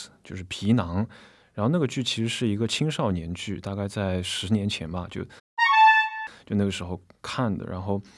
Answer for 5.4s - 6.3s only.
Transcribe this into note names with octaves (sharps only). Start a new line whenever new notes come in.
A#5
C#6
A5